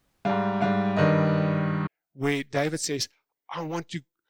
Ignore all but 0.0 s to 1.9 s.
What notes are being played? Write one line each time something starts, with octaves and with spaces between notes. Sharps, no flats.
G#2 G3 F5
G#2 G3 F5
G2 D#3 G3 D#5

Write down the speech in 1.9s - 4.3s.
where David says, I want to,